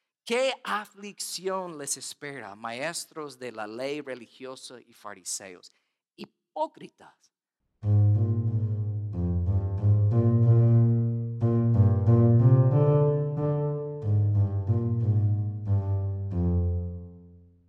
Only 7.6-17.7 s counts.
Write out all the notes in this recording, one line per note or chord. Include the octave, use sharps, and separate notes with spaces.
G#2
A#2
G#2
F2
G2
G#2
A#2
A#2
A#2
G2
A#2
C3
D3
D3
G#2
G2
A#2
G#2
G2
F2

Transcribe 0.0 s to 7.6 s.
¿Qué aflicción les espera, maestros de la ley religiosa y fariseos? Hipócritas